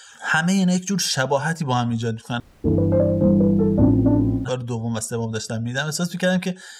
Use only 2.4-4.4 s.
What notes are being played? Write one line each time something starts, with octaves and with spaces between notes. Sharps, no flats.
G1 G2 E3 A4
B4
C5
D5
C5
G1 G2 E3 C5
B4
A4
A1 A2 F3 C4 D4
D4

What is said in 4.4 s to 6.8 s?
کار دوم و سوم داشتم میدم احساس می‌کردم که